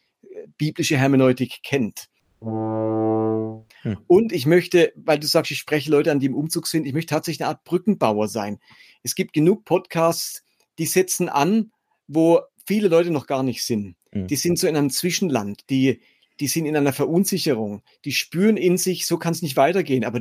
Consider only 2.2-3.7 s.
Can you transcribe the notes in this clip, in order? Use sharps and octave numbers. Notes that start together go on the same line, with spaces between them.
A2